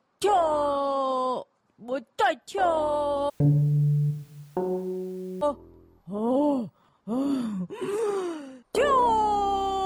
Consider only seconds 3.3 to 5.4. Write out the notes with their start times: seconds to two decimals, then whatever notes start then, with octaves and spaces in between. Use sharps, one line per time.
3.40 D3
4.57 F#3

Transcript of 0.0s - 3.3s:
跳。我再跳，